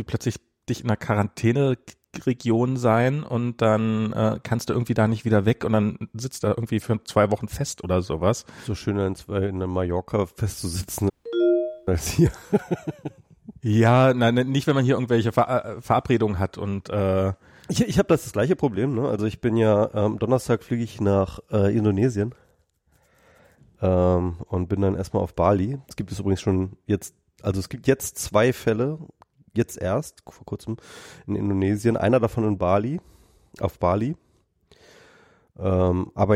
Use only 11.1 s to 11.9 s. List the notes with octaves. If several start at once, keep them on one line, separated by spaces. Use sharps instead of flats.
A#4
F4
D#5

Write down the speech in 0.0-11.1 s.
plötzlich dich in einer Quarantäne-Region sein und dann äh, kannst du irgendwie da nicht wieder weg und dann sitzt da irgendwie für zwei Wochen fest oder sowas. So schöner in, zwei, in Mallorca festzusitzen